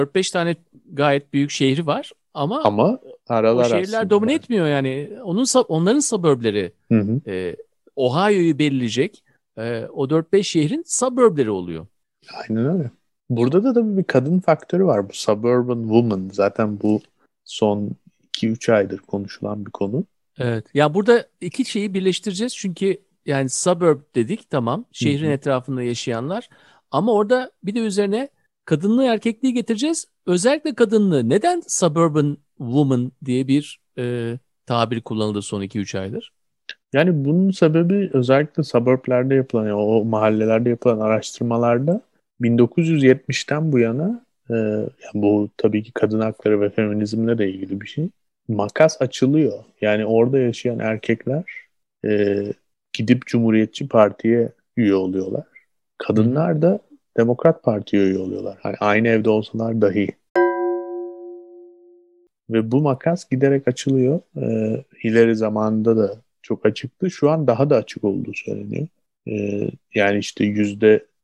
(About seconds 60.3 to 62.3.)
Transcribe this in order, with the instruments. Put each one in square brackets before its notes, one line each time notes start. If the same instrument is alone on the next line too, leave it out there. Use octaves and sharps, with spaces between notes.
[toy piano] F4 C#5 F#5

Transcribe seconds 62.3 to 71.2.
Ve bu makas giderek açılıyor. E, ileri zamanda da çok açıktı. Şu an daha da açık olduğu söyleniyor. Ee, yani işte yüzde